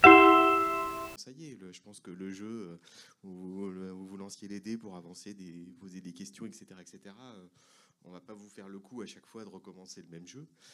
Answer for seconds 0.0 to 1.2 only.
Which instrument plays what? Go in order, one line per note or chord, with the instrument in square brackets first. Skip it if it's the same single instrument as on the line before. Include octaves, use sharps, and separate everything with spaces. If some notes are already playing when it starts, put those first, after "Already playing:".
[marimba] E4 G4 F#5 [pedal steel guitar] E5 C6